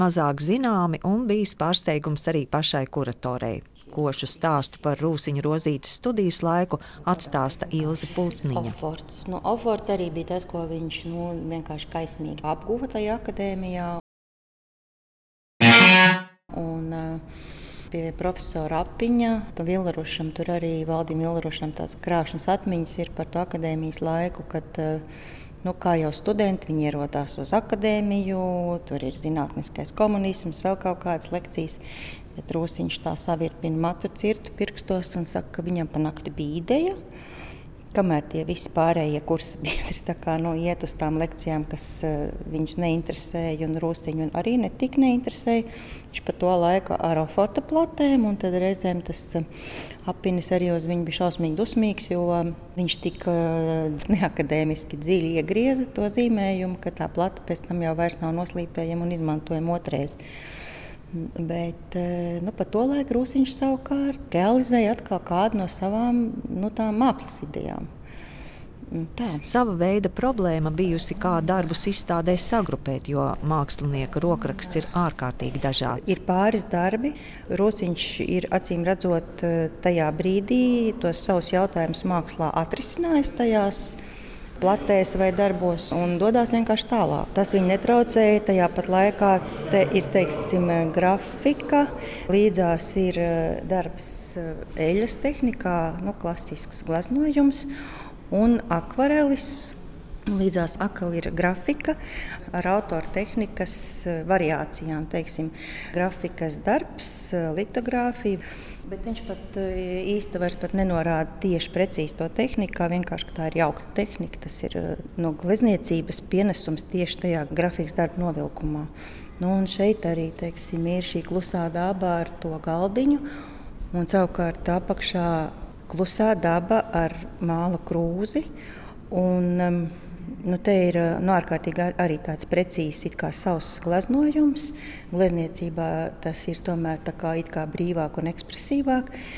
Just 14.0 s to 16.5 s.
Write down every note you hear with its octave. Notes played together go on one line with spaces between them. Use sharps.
A#2
A#3
F#3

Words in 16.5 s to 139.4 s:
Un, uh, pie profesora Apiņa. Vilrušam, tur arī Valdim Vilrušam tās krāšņas atmiņas ir par to akadēmijas laiku, kad uh, Nu, kā jau studenti, viņi ierodās uz akadēmiju, tur ir zinātniskais komunisms, vēl kaut kādas lekcijas. Bet Rūsiņš tā savirpina matu cirtu pirkstos un saka, ka viņam pa nakti bija ideja. Kamēr tie visi pārējie kursa biedri kā, nu, iet uz tām lekcijām, kas uh, viņus neinteresēja, un Rūsiņu arī netik neinteresēja, viņš pa to laiku ar fotoplatēm, un tad reizēm tas uh, apinis arī uz viņu bija šausmīgi dusmīgs, jo uh, viņš tik uh, neakadēmiski dziļi iegrieza to zīmējumu, ka tā plata pēc tam jau vairs nav noslīpējama un izmantojama otrais. Bet eh, nu, pa to laiku Rūsiņš savukārt realizēja atkal kādu no savām nu, mākslas idejām. Tā. Sava veida problēma bijusi, kā darbus izstādē sagrupēt, jo mākslinieka rokraksts ir ārkārtīgi dažāds. Ir pāris darbi. Rosiņš ir acīm redzot eh, tajā brīdī tos savus jautājumus mākslā atrisinājis tajās platēs vai darbos un dodas vienkārši tālāk. Tas viņu netraucēja. Tajā pat laikā te ir teiksim, grafika, līdzās ir eh, darbs eh, eļļas tehnikā, nu, klasisks glaznojums un akvarelis. Līdzās atkal ir grafika ar autora tehnikas eh, variācijām, teiksim, grafikas darbs, litogrāfija. Bet viņš pat e, īsti vairs nenorāda tieši precīzi to tehniku, kā vienkārši tā ir jaukta tehnika. Tas ir e, no glezniecības pienesums tieši tajā grafikas darba novilkumā. Nu, šeit arī teiksim, ir šī klusā daba ar to galdiņu, un savukārt apakšā klusā daba ar māla krūzi. Un, um, Nu, te ir nu, ārkārtīgi arī tāds precīzs, kā savs gleznojums. Glezniecībā tas ir tomēr kā, kā brīvāk un ekspresīvāk,